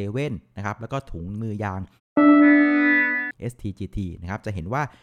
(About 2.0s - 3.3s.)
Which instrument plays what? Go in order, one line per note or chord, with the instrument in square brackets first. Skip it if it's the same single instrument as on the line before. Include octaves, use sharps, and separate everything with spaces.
[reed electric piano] D4 [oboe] E5
[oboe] B3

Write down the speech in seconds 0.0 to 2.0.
7นะครับ แล้วก็ถุงมือยาง